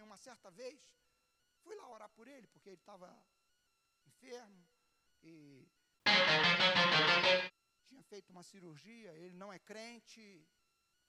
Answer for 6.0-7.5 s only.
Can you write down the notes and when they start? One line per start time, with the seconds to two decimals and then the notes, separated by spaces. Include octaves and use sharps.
6.07 G#3
6.12 F#3
6.28 D#3
6.44 F3
6.60 F#3
6.76 F3
6.92 D#3
7.08 F3
7.24 F#3